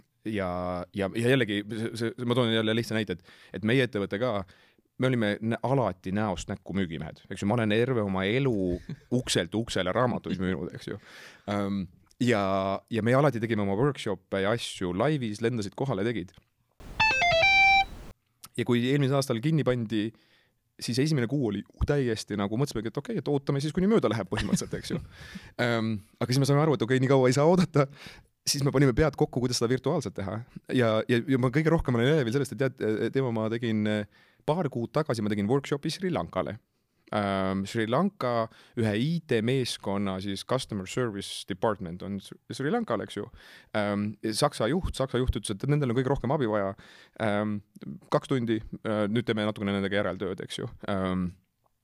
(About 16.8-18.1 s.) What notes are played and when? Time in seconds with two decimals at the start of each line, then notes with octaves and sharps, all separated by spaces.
17.00 A5
17.11 C5
17.21 F5
17.32 E5
17.43 G5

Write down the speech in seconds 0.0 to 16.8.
ja, ja, ja jällegi see, ma toon jälle lihtsa näite, et, et meie ettevõte ka me olime alati näost näkku müügimehed, eks ju, ma olen terve oma elu ukselt uksele raamatuid müünud, eks ju um, ja, ja me alati tegime oma workshop'e ja asju laivis, lendasid kohale, tegid.